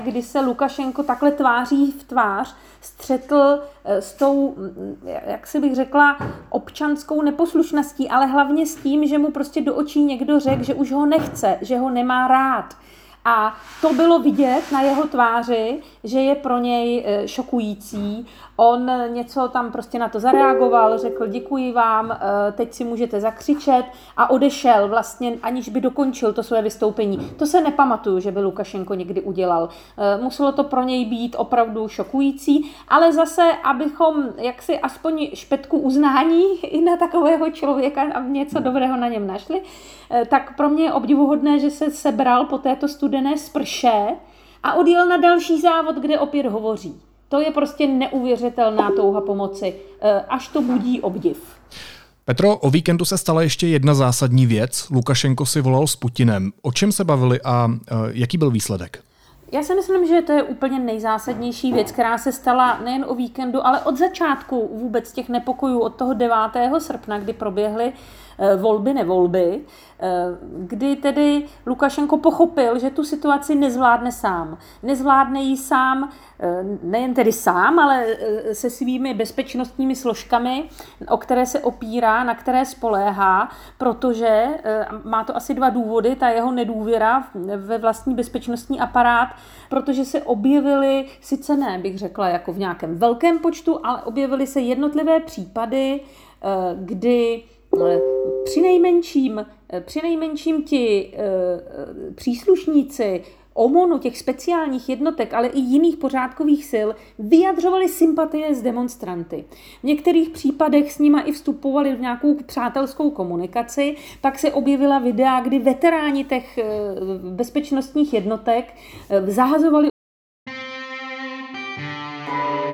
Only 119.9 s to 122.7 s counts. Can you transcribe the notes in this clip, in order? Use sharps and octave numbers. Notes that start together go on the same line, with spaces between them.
C4
G4
D3
C#3 B4 D5